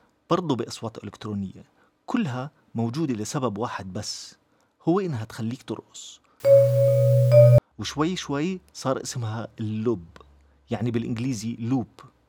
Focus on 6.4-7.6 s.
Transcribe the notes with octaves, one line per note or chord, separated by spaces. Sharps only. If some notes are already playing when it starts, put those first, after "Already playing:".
B2 C#5
B2
B2 D5